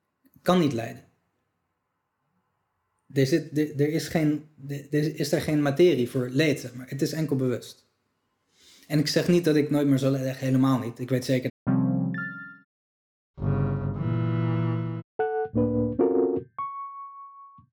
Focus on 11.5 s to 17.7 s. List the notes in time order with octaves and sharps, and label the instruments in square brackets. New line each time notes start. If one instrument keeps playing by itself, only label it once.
[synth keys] C3 D#3 F3 G3 C4 C#4
F6 A6
[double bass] G1 C#3
A#2 E3
[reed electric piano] A4 F#5 F#6
C#2 A2 A#3 D4 B4
C4 C#4 F4 F#4 A4 A#4
C#6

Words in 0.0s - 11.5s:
kan niet leiden. Er, zit, er, er, is geen, er is daar geen materie voor leed, zeg maar. Het is enkel bewust. En ik zeg niet dat ik nooit meer zal helemaal niet. Ik weet zeker